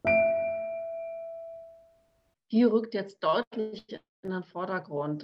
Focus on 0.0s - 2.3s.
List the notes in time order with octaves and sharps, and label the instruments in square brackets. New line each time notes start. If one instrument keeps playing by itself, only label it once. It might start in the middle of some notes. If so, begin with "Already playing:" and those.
[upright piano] E5 D7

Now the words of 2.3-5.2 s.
die rückt jetzt deutlich in den Vordergrund.